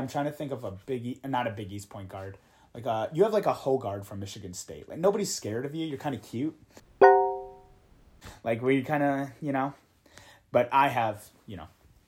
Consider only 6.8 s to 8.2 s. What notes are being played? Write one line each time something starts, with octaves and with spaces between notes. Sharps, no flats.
G4 C5 F#5 A#5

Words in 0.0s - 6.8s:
I'm trying to think of a Big E, not a Biggie's point guard. Like uh, you have like a Hoggard from Michigan State. Like nobody's scared of you. You're kind of cute.